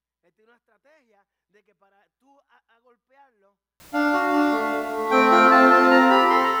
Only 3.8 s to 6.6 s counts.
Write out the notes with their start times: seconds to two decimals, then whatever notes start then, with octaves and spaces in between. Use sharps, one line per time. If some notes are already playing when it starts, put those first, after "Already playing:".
3.93 D4 F5
4.13 F#4
4.32 D4
4.52 A3
4.73 A3
4.92 A3
5.11 C4 G5
5.31 F4 G5
5.51 F4 A5
5.70 C4 A5
5.91 C4 A#5
6.10 G4 B5
6.30 A4 C6
6.44 A#5